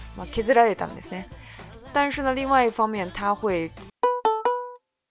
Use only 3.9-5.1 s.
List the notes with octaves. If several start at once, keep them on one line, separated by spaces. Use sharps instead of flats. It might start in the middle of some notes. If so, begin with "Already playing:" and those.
B4
A4
B4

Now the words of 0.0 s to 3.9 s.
まあ削られたんですね。但是呢，另外一方面，他会